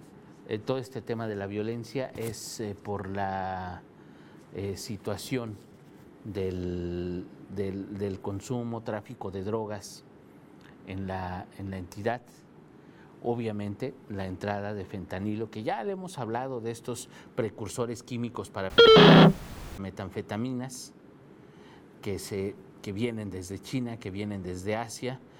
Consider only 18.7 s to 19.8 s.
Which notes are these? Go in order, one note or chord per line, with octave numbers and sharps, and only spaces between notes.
A#4
A4
E3 G3 B3 G#4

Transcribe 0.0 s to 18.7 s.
eh, todo este tema de la violencia es eh, por la eh, situación del, del consumo, tráfico de drogas en la, en la entidad. Obviamente la entrada de fentanilo, que ya le hemos hablado de estos precursores químicos para